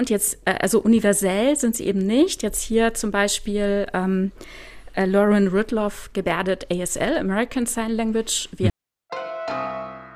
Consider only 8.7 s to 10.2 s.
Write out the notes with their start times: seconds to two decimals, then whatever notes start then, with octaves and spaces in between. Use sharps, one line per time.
9.12 F4 C5 E5 F#5
9.48 C2 F3 D4 F4 C#5 G#5 D#6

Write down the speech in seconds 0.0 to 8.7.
Und jetzt, äh, also universell sind sie eben nicht. Jetzt hier zum Beispiel ähm, äh, Lauren Ridloff gebärdet ASL, American Sign Language, wie mhm.